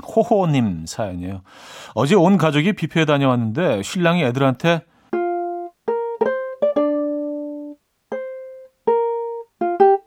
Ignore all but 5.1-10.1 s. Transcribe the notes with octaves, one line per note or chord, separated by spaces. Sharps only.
F4
A#4
A#4
C5
D5
D4 D5
C5
A#4
F4
G4